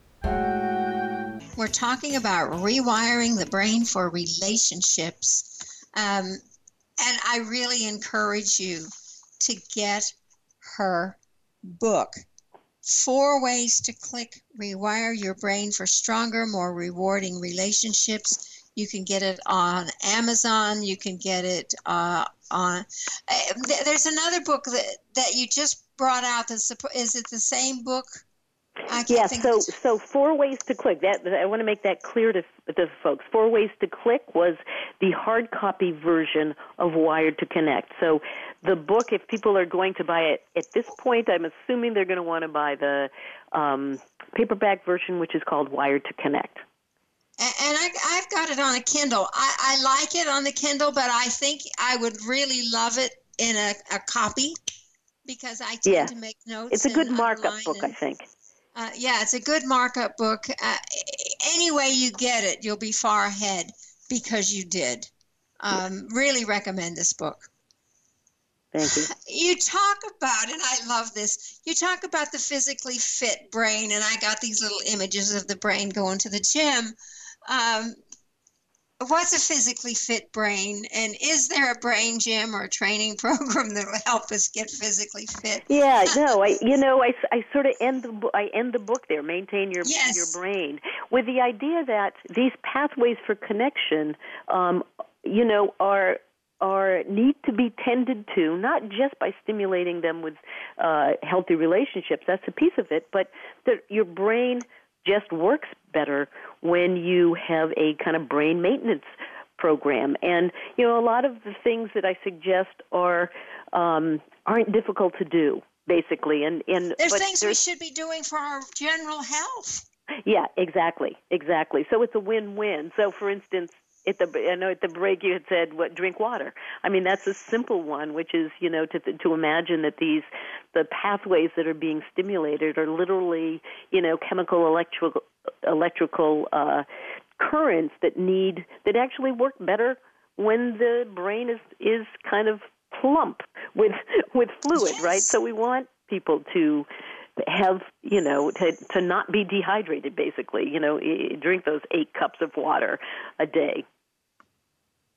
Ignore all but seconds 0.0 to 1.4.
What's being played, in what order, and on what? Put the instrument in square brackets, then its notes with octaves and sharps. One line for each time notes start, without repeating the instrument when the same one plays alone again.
[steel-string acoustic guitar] A2 [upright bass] G#3 [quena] F#4 [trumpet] G5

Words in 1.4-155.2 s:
We're talking about rewiring the brain for relationships. Um, and I really encourage you to get her book. Four ways to click rewire your brain for stronger, more rewarding relationships. You can get it on Amazon. You can get it uh, on. Uh, there's another book that, that you just brought out. That's, is it the same book? Yeah, so so four ways to click. That I want to make that clear to the folks. Four ways to click was the hard copy version of Wired to Connect. So the book, if people are going to buy it at this point, I'm assuming they're going to want to buy the um, paperback version, which is called Wired to Connect. And I, have got it on a Kindle. I, I like it on the Kindle, but I think I would really love it in a, a copy because I tend yeah. to make notes. It's a good markup book, I think. Uh, yeah, it's a good markup book. Uh, any way you get it, you'll be far ahead because you did. Um, really recommend this book. Thank you. You talk about, and I love this, you talk about the physically fit brain, and I got these little images of the brain going to the gym. Um, what's a physically fit brain and is there a brain gym or a training program that will help us get physically fit yeah no i you know i, I sort of end the i end the book there maintain your yes. your brain with the idea that these pathways for connection um you know are are need to be tended to not just by stimulating them with uh healthy relationships that's a piece of it but that your brain just works better when you have a kind of brain maintenance program. And you know, a lot of the things that I suggest are um, aren't difficult to do. basically. And and there's things we should be doing for our general health. Yeah, exactly, exactly. So it's a win-win. So, for instance, at the I know at the break you had said what drink water. I mean that's a simple one, which is you know to to imagine that these the pathways that are being stimulated are literally you know chemical electrical electrical uh, currents that need that actually work better when the brain is is kind of plump with with fluid, yes. right? So we want people to have you know to to not be dehydrated basically you know drink those 8 cups of water a day